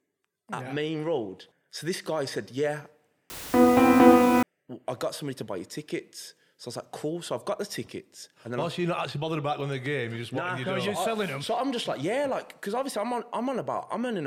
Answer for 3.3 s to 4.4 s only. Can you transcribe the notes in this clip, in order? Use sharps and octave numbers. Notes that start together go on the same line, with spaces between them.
B3
C4
B3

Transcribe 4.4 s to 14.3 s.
I got somebody to buy your tickets. So I was like, cool. So I've got the tickets, and then oh, I- Whilst you're not actually bothered about winning the game, You're just Nah, you you just- selling 'em? So I'm just like, yeah, like, because obviously I'm on, I'm on about, I'm earning